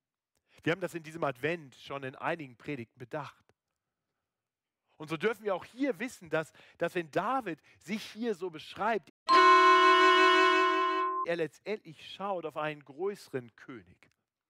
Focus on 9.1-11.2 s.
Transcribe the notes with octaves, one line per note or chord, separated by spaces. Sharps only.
E4 F#4 C6